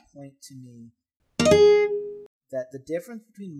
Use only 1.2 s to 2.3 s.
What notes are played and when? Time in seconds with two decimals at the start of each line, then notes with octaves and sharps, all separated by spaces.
1.39 A#3
1.45 D#5
1.51 G#4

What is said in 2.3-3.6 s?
that the difference between